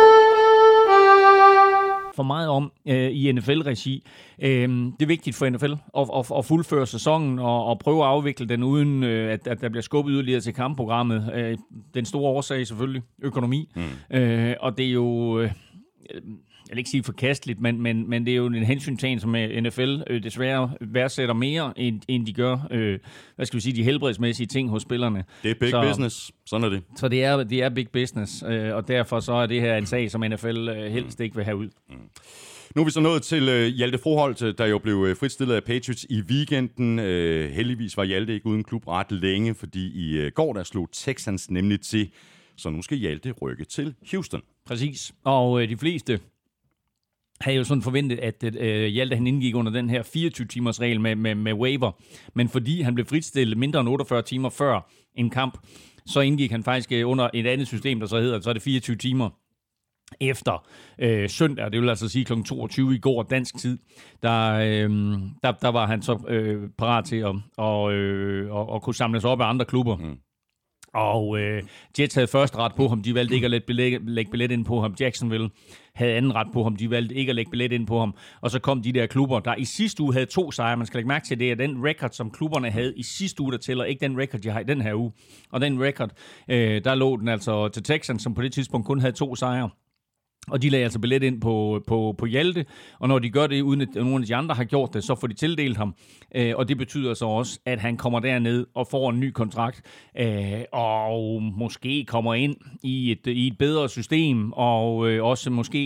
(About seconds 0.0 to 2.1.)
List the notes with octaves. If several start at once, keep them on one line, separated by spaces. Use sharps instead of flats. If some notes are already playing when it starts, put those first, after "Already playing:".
Already playing: A4
A4
G4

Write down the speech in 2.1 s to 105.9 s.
for meget om øh, i NFL-regi. Øh, det er vigtigt for NFL at, at, at fuldføre sæsonen og, og prøve at afvikle den uden øh, at, at der bliver skubbet yderligere til kampprogrammet. Øh, den store årsag selvfølgelig økonomi. Mm. Øh, og det er jo... Øh, jeg vil ikke sige forkasteligt, men, men, men det er jo en hensyntagen, som NFL øh, desværre værdsætter mere, end, end de gør, øh, hvad skal vi sige, de helbredsmæssige ting hos spillerne. Det er big så, business, sådan er det. Så det er, det er big business, øh, og derfor så er det her en sag, som NFL øh, helst ikke vil have ud. Mm. Nu er vi så nået til uh, Hjalte Froholt, der jo blev uh, fritstillet af Patriots i weekenden. Uh, heldigvis var Hjalte ikke uden klub ret længe, fordi i uh, går der slog Texans nemlig til. Så nu skal Hjalte rykke til Houston. Præcis. Og de fleste havde jo sådan forventet, at øh, Hjalte han indgik under den her 24-timers regel med, med, med waiver. Men fordi han blev fritstillet mindre end 48 timer før en kamp, så indgik han faktisk øh, under et andet system, der så hedder, så er det 24 timer efter øh, søndag, det vil altså sige kl. 22 i går dansk tid, der, øh, der, der var han så øh, parat til at, og, øh, og, og kunne samles op af andre klubber. Mm. Og øh, Jets havde første ret på ham, de valgte ikke at lægge billet, lægge billet ind på ham. Jacksonville havde anden ret på ham, de valgte ikke at lægge billet ind på ham. Og så kom de der klubber, der i sidste uge havde to sejre. Man skal lægge mærke til, det er den record, som klubberne havde i sidste uge, der tæller, ikke den record, de har i den her uge. Og den record, øh, der lå den altså til Texans, som på det tidspunkt kun havde to sejre. Og de lagde altså billet ind på, på, på Hjalte, og når de gør det, uden at nogen af de andre har gjort det, så får de tildelt ham. Øh, og det betyder så også, at han kommer derned og får en ny kontrakt, øh, og måske kommer ind i et, i et bedre system, og øh, også måske